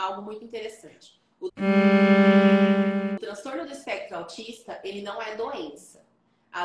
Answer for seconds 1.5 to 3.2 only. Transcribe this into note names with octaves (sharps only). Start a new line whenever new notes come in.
G3 G#3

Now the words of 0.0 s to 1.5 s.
algo muito interessante. O